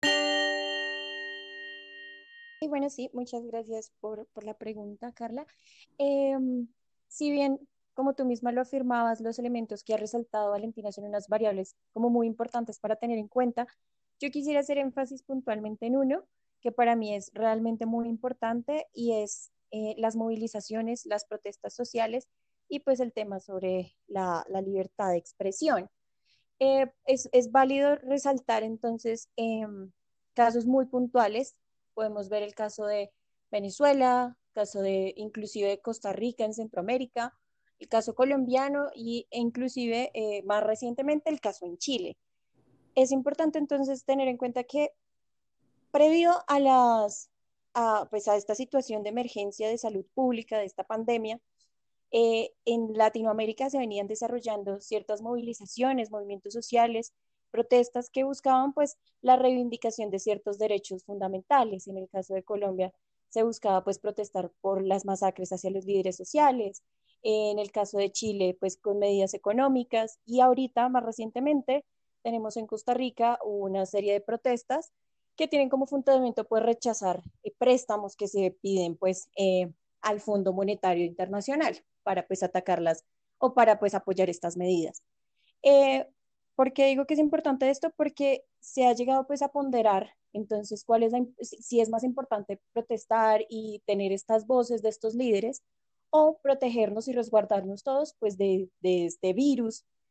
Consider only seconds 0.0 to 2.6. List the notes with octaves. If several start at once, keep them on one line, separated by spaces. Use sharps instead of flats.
D4 G4 A#6 F7 G7